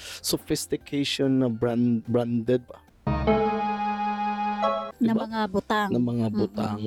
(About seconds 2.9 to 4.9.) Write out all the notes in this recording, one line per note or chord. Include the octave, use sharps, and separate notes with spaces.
C#2 D#3
G#3 A3
C#5 E5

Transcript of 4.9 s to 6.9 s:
Na Diba? mga butang. na mga butang.